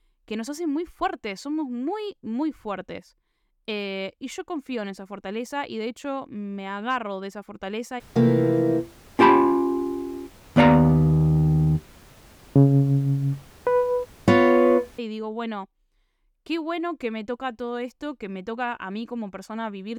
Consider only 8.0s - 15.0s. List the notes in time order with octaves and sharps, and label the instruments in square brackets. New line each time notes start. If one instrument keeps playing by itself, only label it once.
[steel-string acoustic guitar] C3 E3 F3 A3 A#3
[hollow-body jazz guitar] C#4 F4 G4 A5 B5
D#2 B3 D5 F5 A#5
[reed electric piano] C#3
B4
[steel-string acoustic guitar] B3 F4 B4 C#5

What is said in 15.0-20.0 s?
y digo, bueno, qué bueno que me toca todo esto, que me toca a mí como persona vivir